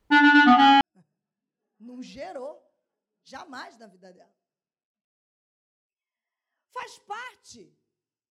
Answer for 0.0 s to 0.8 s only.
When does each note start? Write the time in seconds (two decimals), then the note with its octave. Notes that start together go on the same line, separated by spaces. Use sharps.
0.11 D4
0.23 D4
0.34 D4
0.47 B3
0.58 C#4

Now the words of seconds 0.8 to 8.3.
Não gerou. Jamais na vida dela. Faz parte.